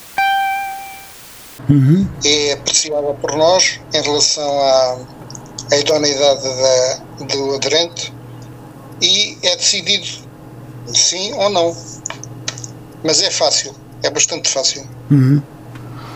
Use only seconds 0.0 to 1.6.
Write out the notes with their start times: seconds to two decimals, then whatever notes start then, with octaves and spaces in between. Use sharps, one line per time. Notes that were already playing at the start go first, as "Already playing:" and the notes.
0.18 G5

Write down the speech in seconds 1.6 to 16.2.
Uhum. É apreciada por nós em relação à, à idoneidade da, do aderente e é decidido sim ou não. Mas é fácil, é bastante fácil. Uhum.